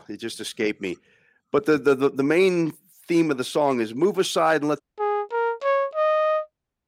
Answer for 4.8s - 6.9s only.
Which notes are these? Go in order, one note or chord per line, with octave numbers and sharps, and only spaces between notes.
G#4
A#4
C#5
D#5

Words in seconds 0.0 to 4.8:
It just escaped me. But the, the the the main theme of the song is "Move aside and let